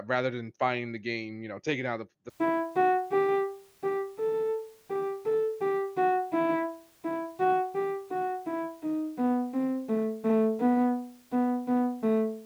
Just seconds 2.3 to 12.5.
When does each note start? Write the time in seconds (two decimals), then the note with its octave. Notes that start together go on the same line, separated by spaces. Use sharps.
2.41 E4
2.76 F#4
3.12 G4
3.83 G4
4.18 A4
4.90 G4
5.26 A4
5.61 G4
5.97 F#4
6.33 E4
7.04 E4
7.40 F#4
7.75 G4
8.11 F#4
8.46 E4
8.82 D#4
9.18 B3
9.54 C4
9.89 A3
10.24 A3
10.60 B3
11.32 B3
11.67 B3
12.03 A3